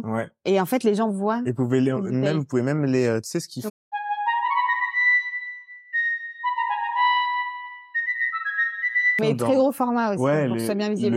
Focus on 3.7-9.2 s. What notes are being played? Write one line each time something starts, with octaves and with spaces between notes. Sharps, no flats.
G#5
G#5
A#5
B5
C#6
B5
A#6
B6
B6
A#6
B5
A#5
G#5
A#5
B5
A#6
B6
A#6
E6
G#6
A#6
B6
B6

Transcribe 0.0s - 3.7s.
ouais. Et en fait, les gens voient. Et vous pouvez les, même, vous pouvez même les, euh, tu sais ce qu'ils On